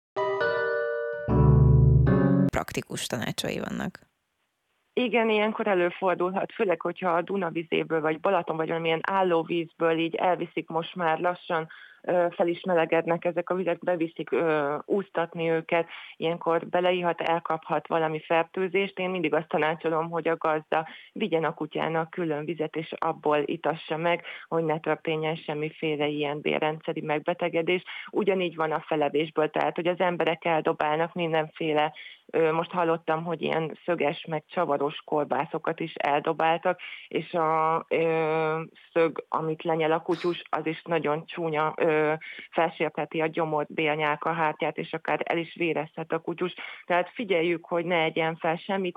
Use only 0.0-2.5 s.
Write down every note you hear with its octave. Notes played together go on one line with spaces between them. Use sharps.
G4 D#5 B5
A#4 D5 F#6
C#2 B2 D3
C#3 F#3 G3 C4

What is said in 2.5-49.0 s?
praktikus tanácsai vannak? Igen, ilyenkor előfordulhat, főleg, hogyha a Dunavizéből, vagy Balaton, vagy valamilyen állóvízből így elviszik most már lassan felismelegednek ezek a vizek, beviszik úsztatni őket, ilyenkor beleihat, elkaphat valami fertőzést. Én mindig azt tanácsolom, hogy a gazda vigyen a kutyának külön vizet, és abból itassa meg, hogy ne történjen semmiféle ilyen bérrendszeri megbetegedés. Ugyanígy van a felevésből, tehát hogy az emberek eldobálnak mindenféle most hallottam, hogy ilyen szöges, meg csavaros kolbászokat is eldobáltak, és a ö, szög, amit lenyel a kutyus, az is nagyon csúnya, ö, felsértheti a gyomot, bélnyálka hátját, és akár el is vérezhet a kutyus. Tehát figyeljük, hogy ne egyen fel semmit,